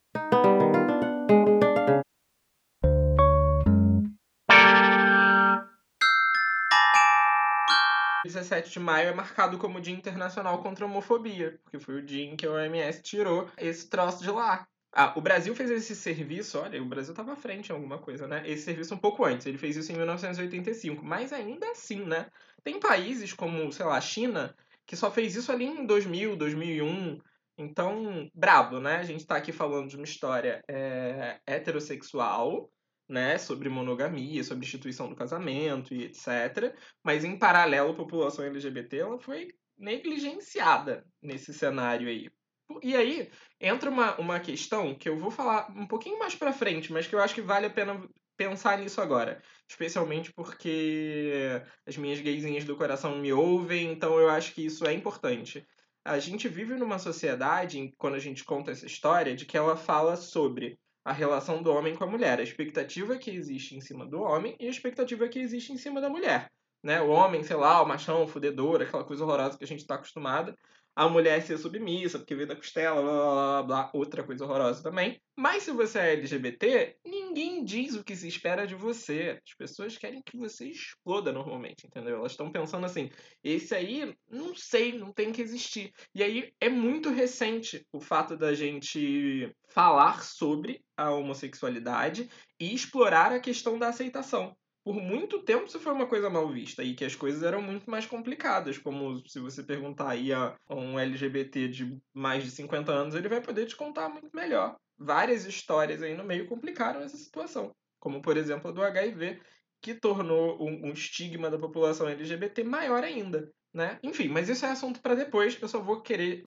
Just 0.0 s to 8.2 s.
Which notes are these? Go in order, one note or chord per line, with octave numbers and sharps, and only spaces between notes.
D#4
B3
G3
D#3
F4
D4
F#5
G#3
G#3
D4
F5
C#3
D2 C5
C#5 C#6
F#2 G#3
G3 A#3 A4 D5
E6 F6 G6 C7
A6
G#5 A5 B5 D6 A6 A#6
G#5 D6 D7 E7
C#6 D6 F6 G6 G7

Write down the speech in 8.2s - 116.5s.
17 de maio é marcado como Dia Internacional contra a Homofobia, porque foi o dia em que a OMS tirou esse troço de lá. Ah, o Brasil fez esse serviço, olha, o Brasil estava à frente em alguma coisa, né? Esse serviço um pouco antes, ele fez isso em 1985, mas ainda assim, né? Tem países como, sei lá, a China, que só fez isso ali em 2000, 2001. Então, brabo, né? A gente está aqui falando de uma história é, heterossexual, né? Sobre monogamia, sobre instituição do casamento e etc. Mas, em paralelo, a população LGBT ela foi negligenciada nesse cenário aí. E aí entra uma, uma questão que eu vou falar um pouquinho mais para frente, mas que eu acho que vale a pena pensar nisso agora. Especialmente porque as minhas gaysinhas do coração me ouvem, então eu acho que isso é importante. A gente vive numa sociedade, quando a gente conta essa história, de que ela fala sobre a relação do homem com a mulher, a expectativa que existe em cima do homem e a expectativa que existe em cima da mulher. Né? O homem, sei lá, o machão, o fudedor, aquela coisa horrorosa que a gente está acostumado a mulher ser submissa, porque veio da costela, blá, blá, blá, blá, outra coisa horrorosa também. Mas se você é LGBT, ninguém diz o que se espera de você. As pessoas querem que você exploda normalmente, entendeu? Elas estão pensando assim, esse aí, não sei, não tem que existir. E aí é muito recente o fato da gente falar sobre a homossexualidade e explorar a questão da aceitação por muito tempo isso foi uma coisa mal vista e que as coisas eram muito mais complicadas, como se você perguntar aí a um LGBT de mais de 50 anos, ele vai poder te contar muito melhor. Várias histórias aí no meio complicaram essa situação, como por exemplo a do HIV, que tornou um, um estigma da população LGBT maior ainda. Né? Enfim, mas isso é assunto para depois. Eu só vou querer